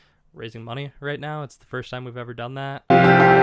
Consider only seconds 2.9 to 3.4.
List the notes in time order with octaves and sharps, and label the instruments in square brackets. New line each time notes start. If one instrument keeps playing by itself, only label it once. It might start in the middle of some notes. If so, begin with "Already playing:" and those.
Already playing: [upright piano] C2 C3 F3 F4 G4
G4
G4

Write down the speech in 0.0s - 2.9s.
raising money right now. It's the first time we've ever done that.